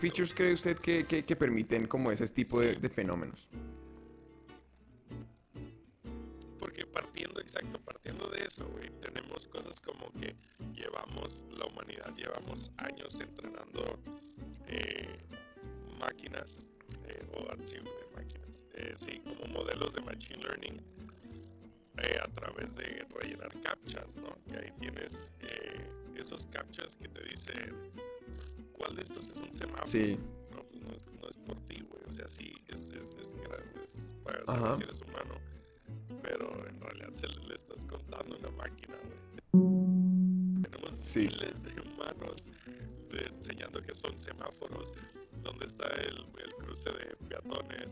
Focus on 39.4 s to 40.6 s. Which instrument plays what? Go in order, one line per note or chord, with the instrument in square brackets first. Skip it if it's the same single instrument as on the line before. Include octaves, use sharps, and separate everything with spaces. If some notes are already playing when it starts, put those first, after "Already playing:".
[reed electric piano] F#3